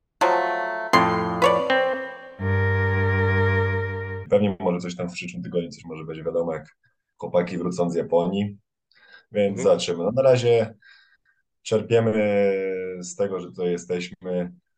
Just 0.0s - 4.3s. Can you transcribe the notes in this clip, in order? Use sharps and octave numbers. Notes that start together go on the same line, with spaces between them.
F3 F#3 A3
F2 A2 C6
B4 C#5 D5
C4
G2 A#4